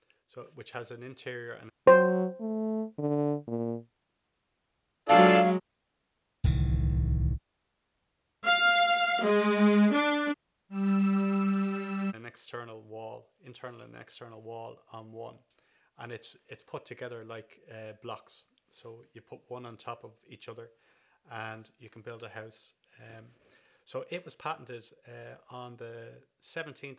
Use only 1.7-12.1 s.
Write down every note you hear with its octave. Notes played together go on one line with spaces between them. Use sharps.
F#3 C5
A3
D3
A#2
F#3 G#3 D4 F4 A4 F5
D1 C2 D#3 E3
F5
G#3
D4
G3 E6